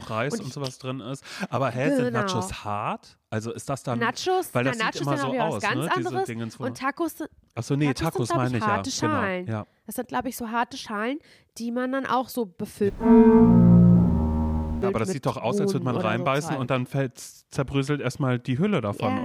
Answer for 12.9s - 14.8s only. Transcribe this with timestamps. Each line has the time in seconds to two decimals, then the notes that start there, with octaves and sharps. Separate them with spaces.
13.01 A3 A#3
13.39 A#1
13.99 D#2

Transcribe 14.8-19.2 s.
ja, aber das sieht doch aus, als würde man so reinbeißen Zeug. und dann fällt, zerbröselt erstmal die Hülle davon Ja.